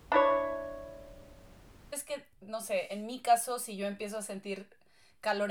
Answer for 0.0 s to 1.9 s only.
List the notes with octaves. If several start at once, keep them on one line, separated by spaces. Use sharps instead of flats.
D4 E4 C#5